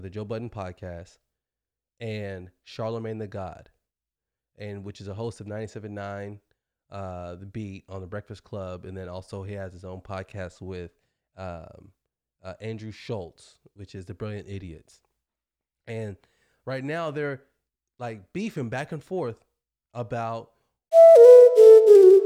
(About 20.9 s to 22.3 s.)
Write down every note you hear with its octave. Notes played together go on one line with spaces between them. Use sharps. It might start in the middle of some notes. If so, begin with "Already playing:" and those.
E5
A#4
B4
A4
G#4
G4
F#4
G4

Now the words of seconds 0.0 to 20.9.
the Joe Budden podcast and Charlemagne the God, and which is a host of 97.9 uh, the beat on the Breakfast Club, and then also he has his own podcast with um, uh, Andrew Schulz, which is the Brilliant Idiots. And right now they're like beefing back and forth about